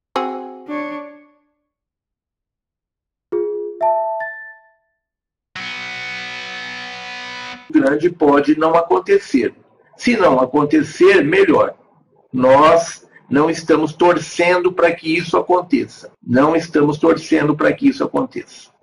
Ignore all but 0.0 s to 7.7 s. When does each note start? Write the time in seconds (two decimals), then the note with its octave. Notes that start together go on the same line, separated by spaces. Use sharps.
0.16 C4 F#4 G#4
0.68 D4 C#5
3.32 F4 G#4
3.81 E5 A5
4.20 A6
5.56 F#3 B3